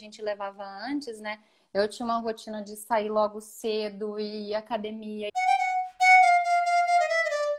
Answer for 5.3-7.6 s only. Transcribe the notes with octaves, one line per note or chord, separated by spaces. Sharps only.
F#5
G5
F#5
F#5
F5
F5
F5
F5
D#5
E5
D#5
D5